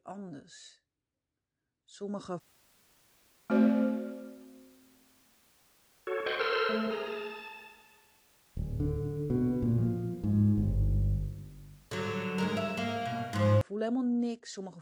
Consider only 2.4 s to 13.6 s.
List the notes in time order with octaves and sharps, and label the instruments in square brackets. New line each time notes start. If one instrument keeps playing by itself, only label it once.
[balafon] A3 C4 F#4 C5 D5
[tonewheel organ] F#4 A4 C#5
C5 D#5 F#5 G5 C6 C#6
A4 A#4 C5 C6 E6 F6
A3
G#4 A#5
A5
[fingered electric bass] D1
D3
B2
A#2
F3
G#2
G1
[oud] D3 F#3
D2 G#3 A#4
E5
A#3
B2
G#2 F3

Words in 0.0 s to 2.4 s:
anders. Sommigen